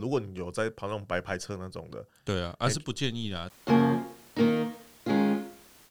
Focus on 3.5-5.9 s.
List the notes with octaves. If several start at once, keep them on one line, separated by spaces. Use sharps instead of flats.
F#2 C#3 F3 A#3
D#3 A#3 D#4
D#3 G#3 C#4 F4